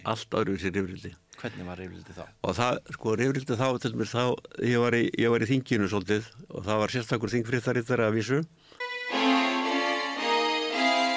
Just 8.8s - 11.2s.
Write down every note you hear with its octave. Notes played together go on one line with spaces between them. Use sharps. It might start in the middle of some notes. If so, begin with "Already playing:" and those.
Already playing: B4
A3 C4 F4 G#4 C#5
C#4 F4 A4 D5
A#3 D#4 G#4 D#5
C4 E4 G#4 F5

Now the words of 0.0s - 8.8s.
allt öðruvísi rifrildi hvernig var rifildi þá? og það, sko, rifrildi þá til mér þá, ég var í, ég var í þinginu svolítið og það var sérstakur þingfriðarittari að vísu